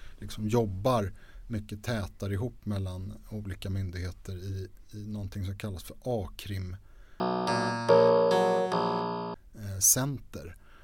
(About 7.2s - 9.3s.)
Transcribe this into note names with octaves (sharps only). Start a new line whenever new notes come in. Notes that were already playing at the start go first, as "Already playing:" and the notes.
Already playing: B1
A#2
A#1 A#4 C#5
F#3
A#1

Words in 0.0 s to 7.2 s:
liksom jobbar mycket tätare ihop mellan olika myndigheter i, i någonting som kallas för A-krim